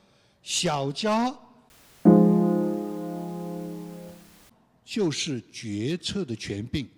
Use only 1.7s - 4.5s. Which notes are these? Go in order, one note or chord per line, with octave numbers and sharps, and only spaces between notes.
F3 G#3 D#4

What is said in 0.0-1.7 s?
小家